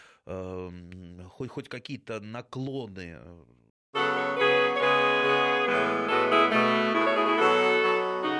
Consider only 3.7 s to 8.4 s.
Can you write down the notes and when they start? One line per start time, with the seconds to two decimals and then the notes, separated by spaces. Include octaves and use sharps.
3.94 C#3 F#3 B3 F#4 A4
4.16 A4 C#5
4.37 C#3 F#3 B3 G#4 B4
4.74 C#5
4.80 C#3 G#3 B3 G#4 B4
5.23 C#3 G#3 B3
5.66 A2 E3 G#3 B3
6.09 A2 E3 G#3 B3 F#4 A4
6.30 E4 G#4
6.51 B2 A3
6.94 B2 A3 E4 G#4
7.05 C#5 E5
7.16 E4 G#4
7.26 E4 G#4
7.37 B2 F#3 B3 F#4 A4
7.80 B2 F#3 B3
8.23 C#3 D#4 F#4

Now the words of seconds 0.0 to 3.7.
эм, хоть, хоть какие-то наклоны